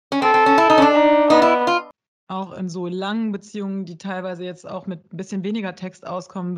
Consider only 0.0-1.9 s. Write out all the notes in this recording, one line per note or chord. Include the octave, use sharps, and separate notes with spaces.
C#4
C4 A4
C4
C#4
E4
D#4
C#4
D4
D#4
B3 D#4
E4
F4